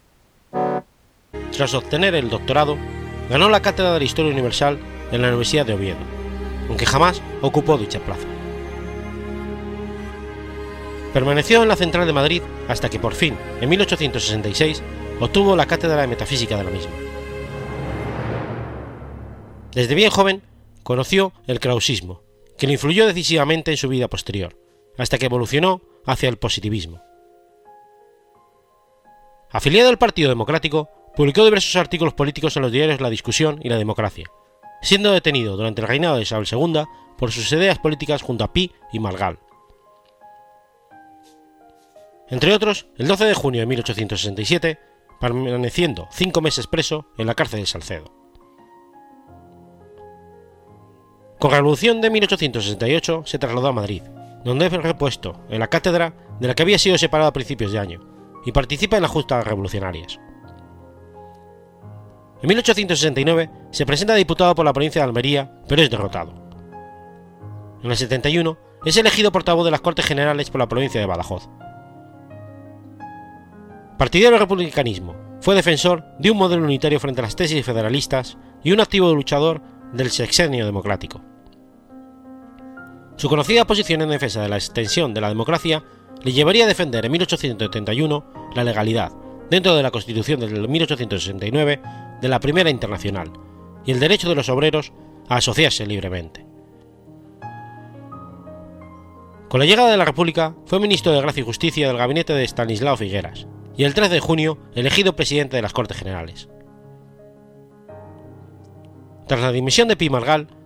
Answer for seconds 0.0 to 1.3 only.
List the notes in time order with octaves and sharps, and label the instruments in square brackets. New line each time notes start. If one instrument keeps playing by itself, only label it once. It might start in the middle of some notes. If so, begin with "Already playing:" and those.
[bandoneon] D3 F#3 B3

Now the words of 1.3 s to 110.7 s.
tras obtener el doctorado, ganó la cátedra de la Historia Universal en la Universidad de Oviedo, aunque jamás ocupó dicha plaza. Permaneció en la Central de Madrid hasta que por fin, en 1866, obtuvo la cátedra de Metafísica de la misma. Desde bien joven, conoció el krausismo, que le influyó decisivamente en su vida posterior, hasta que evolucionó hacia el positivismo. Afiliado al Partido Democrático, publicó diversos artículos políticos en los diarios La Discusión y La Democracia, siendo detenido durante el reinado de Isabel II por sus ideas políticas junto a Pi y Margal. Entre otros, el 12 de junio de 1867, permaneciendo cinco meses preso en la cárcel de Salcedo. Con la Revolución de 1868 se trasladó a Madrid, donde fue repuesto en la cátedra de la que había sido separado a principios de año, y participa en las justas revolucionarias. En 1869 se presenta diputado por la provincia de Almería, pero es derrotado. En el 71 es elegido portavoz de las Cortes Generales por la provincia de Badajoz. Partidario del republicanismo, fue defensor de un modelo unitario frente a las tesis federalistas y un activo luchador del sexenio democrático. Su conocida posición en defensa de la extensión de la democracia le llevaría a defender en 1871 la legalidad, dentro de la Constitución de 1869, de la Primera Internacional y el derecho de los obreros a asociarse libremente. Con la llegada de la República fue ministro de Gracia y Justicia del gabinete de Stanislao Figueras y el 3 de junio elegido presidente de las Cortes Generales. Tras la dimisión de Pi Margal,